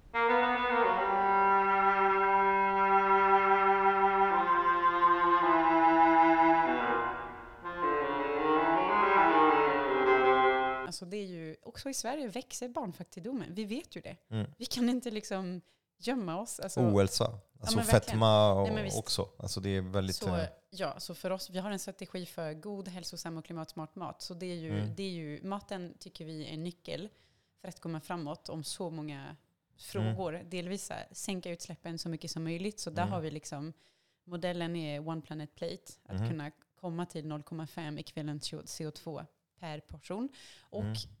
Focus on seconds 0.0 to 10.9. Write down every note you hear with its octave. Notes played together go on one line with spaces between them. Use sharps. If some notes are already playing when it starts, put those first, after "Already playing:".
A#3
B3
B3
B3
A#3
F#3
G3
G3
F3
E3
E3
B2
A#2
F3
D3
C#3
D3
D#3
E3
F#3
G#3
G3
E3
D#3
D3
C#3
C3
C3
C3
C3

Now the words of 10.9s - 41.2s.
Alltså det är ju, också i Sverige växer barnfattigdomen. Vi vet ju det. Mm. Vi kan inte liksom gömma oss. Alltså, Ohälsa, alltså verkligen. fetma och, Nej, också. Alltså det är väldigt... så, eh, ja, så för oss, vi har en strategi för god, hälsosam och klimatsmart mat. Så det är ju, Mm. det är ju, maten tycker vi är en nyckel för att komma framåt om så många frågor. Delvis så här, sänka utsläppen så mycket som möjligt. Så där Mm. har vi liksom, modellen är One Planet Plate. Att Mhm. kunna komma till 0,5 ekvivalent CO2 per portion. Och Mm.